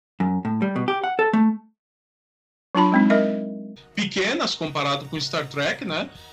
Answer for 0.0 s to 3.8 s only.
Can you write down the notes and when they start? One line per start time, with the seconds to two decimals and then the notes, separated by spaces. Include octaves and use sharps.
0.20 F#2
0.45 A2
0.62 G3
0.76 B2
0.88 G4
1.04 F#5
1.19 A4
1.33 A3
2.75 F#3 D4 F4 A5 B5
2.92 G#3 C4 D#4
3.10 A#4 D#5 E5